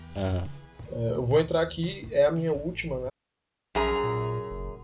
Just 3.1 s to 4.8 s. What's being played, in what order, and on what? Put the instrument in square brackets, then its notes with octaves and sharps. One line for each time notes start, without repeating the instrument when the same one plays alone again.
[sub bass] A#1 [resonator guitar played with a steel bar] F#2 G#4 A#5
[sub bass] A#2
F#1